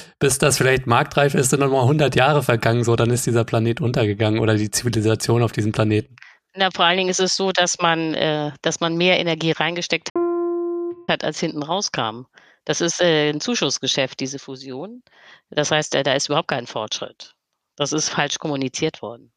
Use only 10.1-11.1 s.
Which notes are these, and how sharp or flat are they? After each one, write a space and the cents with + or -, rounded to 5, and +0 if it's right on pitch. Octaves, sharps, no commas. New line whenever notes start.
F4 -20